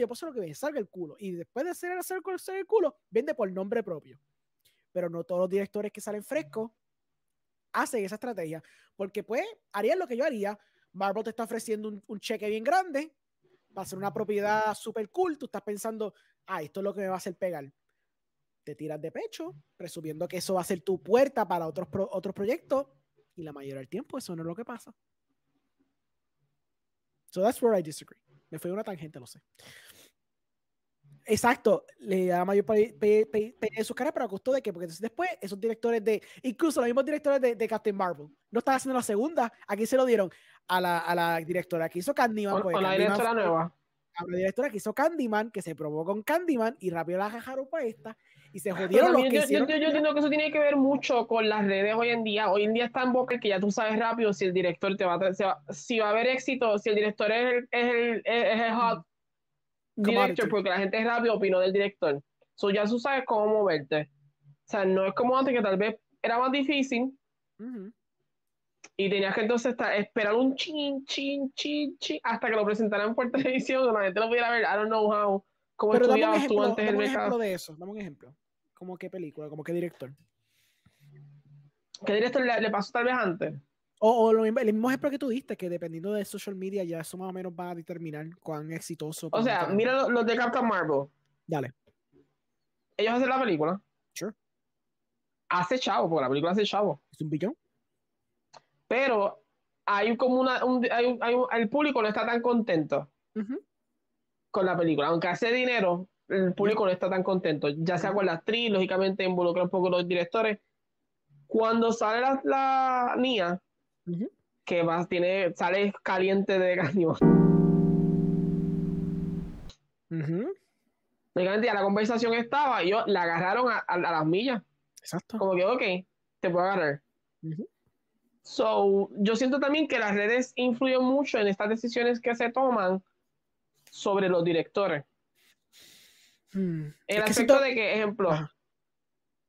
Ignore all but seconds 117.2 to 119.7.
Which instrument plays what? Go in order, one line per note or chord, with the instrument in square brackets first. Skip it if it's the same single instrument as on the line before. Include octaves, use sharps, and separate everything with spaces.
[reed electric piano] E3 F#3 A#3 D4 G4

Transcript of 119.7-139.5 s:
Ujú. lógicamente ya la conversación estaba, y yo la agarraron a, a- a las millas, Exacto. como que, ok, te puedo agarrar. Ujú. So, yo siento también que las redes influyen mucho en estas decisiones que se toman sobre los directores. Hmm. El Es que aspecto siento- de que, ejemplo, Ajá.